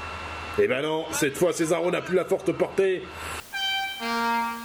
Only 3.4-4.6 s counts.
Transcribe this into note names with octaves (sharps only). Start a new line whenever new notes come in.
G5
A#3